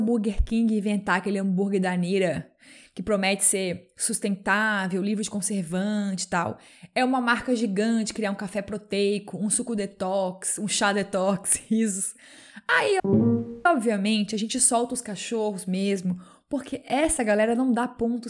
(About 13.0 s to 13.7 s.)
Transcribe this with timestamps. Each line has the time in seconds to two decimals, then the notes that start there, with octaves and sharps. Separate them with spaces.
13.04 G3
13.13 A2
13.21 A#3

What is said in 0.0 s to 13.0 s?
Burger King inventar aquele hambúrguer da Nira, que promete ser sustentável, livre de conservante e tal. É uma marca gigante criar um café proteico, um suco detox, um chá detox, risos. Aí,